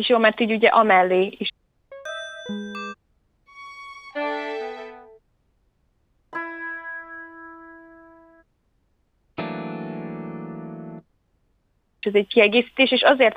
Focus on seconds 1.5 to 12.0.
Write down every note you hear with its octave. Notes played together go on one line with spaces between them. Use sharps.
C#5
D#5 E5 G6
G#3 B4
D6
C#6
D4 A4 E5 G5
B3
E4 B5
E3 F#3 A3 A#3 D4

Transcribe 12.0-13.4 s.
ez egy kiegészítés, és azért